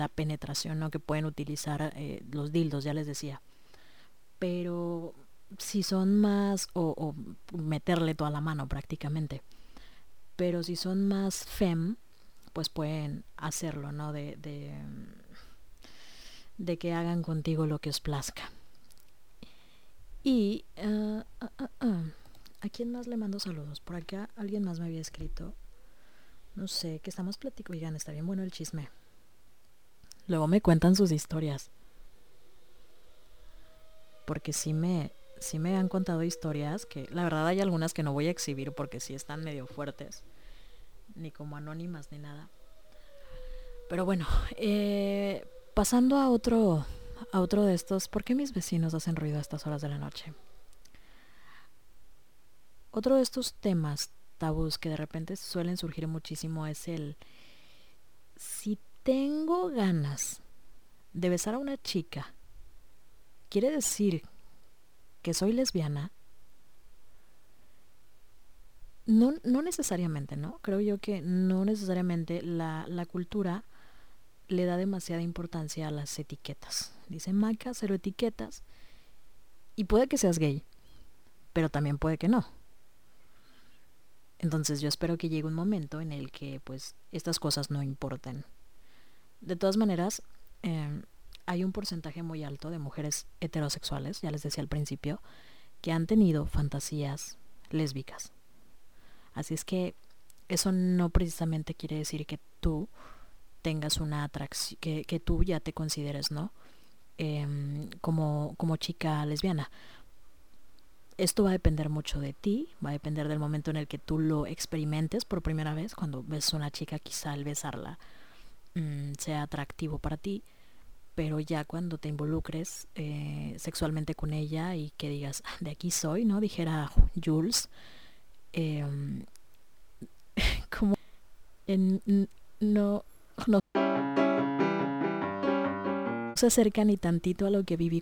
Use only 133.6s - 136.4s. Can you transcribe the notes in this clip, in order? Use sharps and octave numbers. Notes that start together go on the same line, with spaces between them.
G3 C#4 E4
C#3
G3 C#4 E4
C#3
E3 G3
C#3
E3 G3
G2
G3 C#4
G2
G3 C#4
A#2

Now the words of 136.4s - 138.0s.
se acerca ni tantito a lo que viví